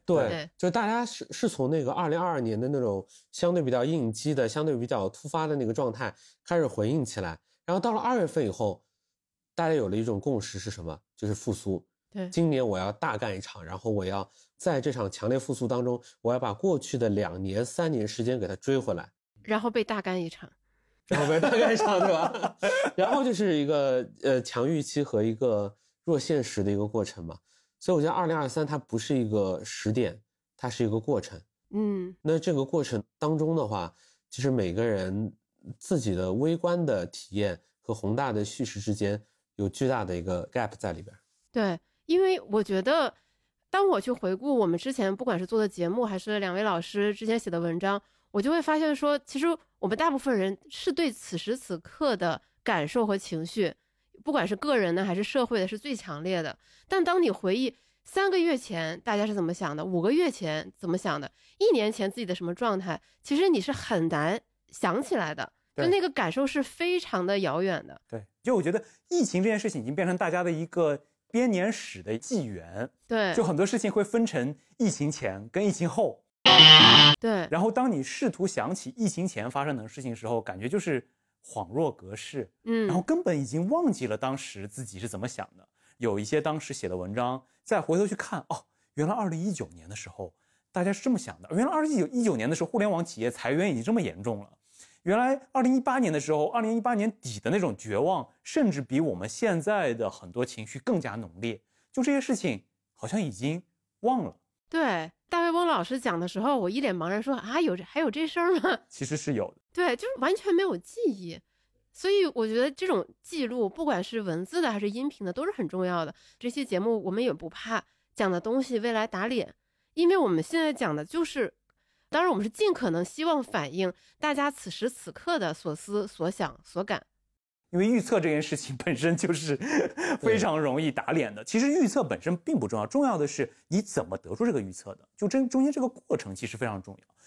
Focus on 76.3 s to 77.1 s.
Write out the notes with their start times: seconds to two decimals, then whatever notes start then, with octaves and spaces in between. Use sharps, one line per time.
76.46 C4 F#4
76.59 D#3
76.80 G2 A#2
76.96 D3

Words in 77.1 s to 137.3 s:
对，然后当你试图想起疫情前发生的事情的时候，感觉就是恍若隔世，嗯，然后根本已经忘记了当时自己是怎么想的。有一些当时写的文章，再回头去看，哦，原来二零一九年的时候大家是这么想的，原来二零一九一九年的时候，互联网企业裁员已经这么严重了。原来二零一八年的时候，二零一八年底的那种绝望，甚至比我们现在的很多情绪更加浓烈。就这些事情，好像已经忘了，对，老师讲的时候，我一脸茫然说啊，有这还有这事儿吗？其实是有的。对，就是完全没有记忆。所以我觉得这种记录，不管是文字的还是音频的，都是很重要的。这期节目我们也不怕讲的东西未来打脸，因为我们现在讲的就是，当然我们是尽可能希望反映大家此时此刻的所思所想所感。因为预测这件事情 本身就是非常容易打脸的。其实预测本身并不重要，重要的是你怎么得出这个预测的，就这中间这个过程其实非常重要。